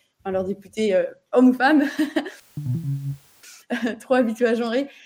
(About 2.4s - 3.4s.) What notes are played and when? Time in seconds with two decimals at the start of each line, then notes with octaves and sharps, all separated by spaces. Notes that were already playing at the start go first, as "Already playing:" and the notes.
2.57 D3
2.66 B2
2.75 E3
2.84 C#3